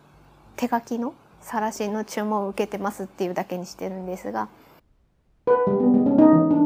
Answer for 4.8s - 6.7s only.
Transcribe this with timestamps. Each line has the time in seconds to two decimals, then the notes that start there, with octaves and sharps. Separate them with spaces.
5.47 B4
5.67 G3
5.80 B3
5.94 G#3
6.06 C#4
6.18 D#4
6.33 E3
6.51 D4